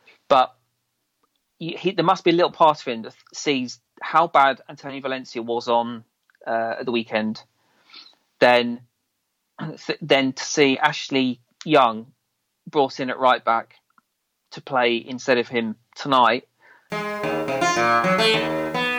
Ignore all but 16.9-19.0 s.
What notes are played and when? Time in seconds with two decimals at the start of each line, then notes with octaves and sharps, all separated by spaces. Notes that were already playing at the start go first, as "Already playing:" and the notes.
16.92 G#3
17.23 D#2
17.48 C3
17.61 F4
17.76 A#2
18.04 F#3
18.18 A3
18.34 D#2
18.74 B3